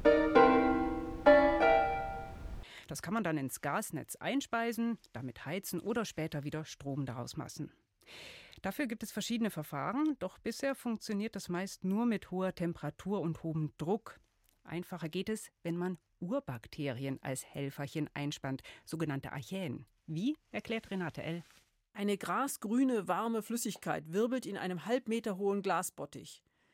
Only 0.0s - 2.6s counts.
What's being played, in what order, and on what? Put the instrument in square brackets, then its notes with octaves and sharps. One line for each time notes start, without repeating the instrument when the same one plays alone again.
[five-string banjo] D#4 A#4 D5
D#3 C4 E4 A#4 B4
C#4 E4 D5
A#4 E5 G5